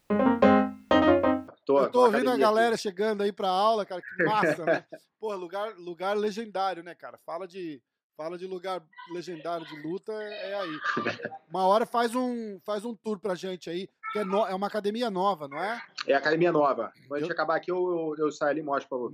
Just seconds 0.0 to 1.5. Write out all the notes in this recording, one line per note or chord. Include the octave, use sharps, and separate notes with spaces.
G#3
C4
A#3
G#3 C4
C4 D#4
D#4
C#4 F4
C4 D#4